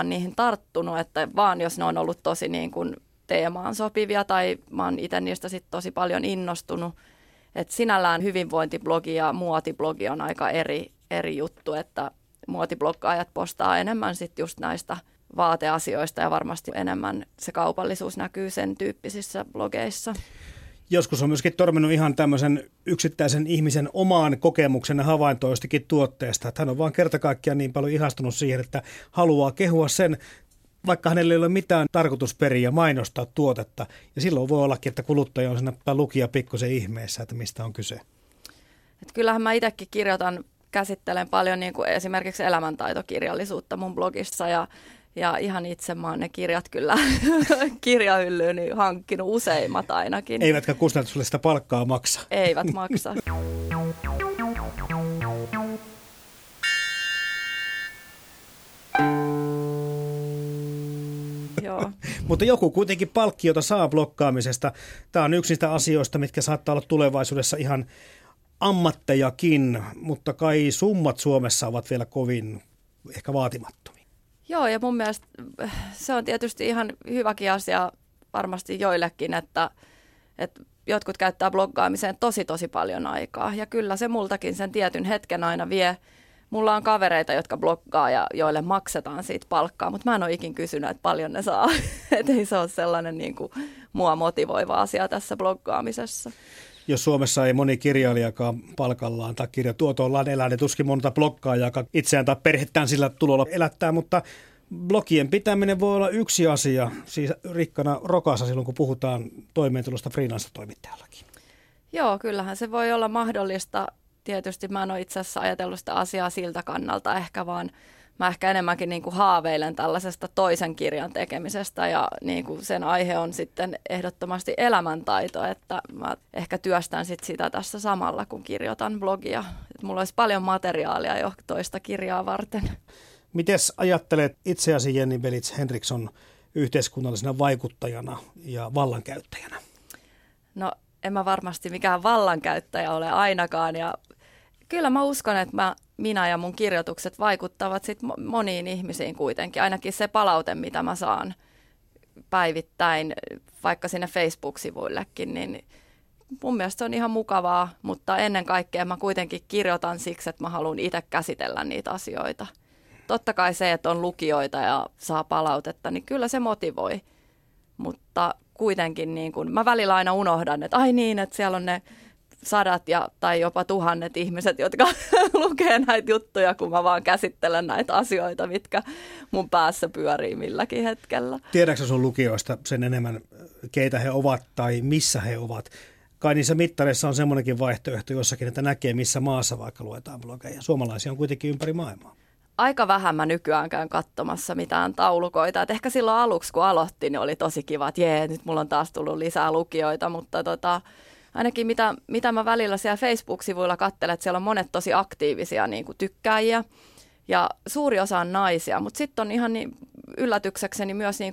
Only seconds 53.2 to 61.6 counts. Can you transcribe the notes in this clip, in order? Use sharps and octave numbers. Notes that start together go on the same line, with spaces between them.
E2
E3
C#2
G4
A#3
A1
F#1
E3
A#2
A3
F6 G6 A6 A#6 C#7 F7
D3 G5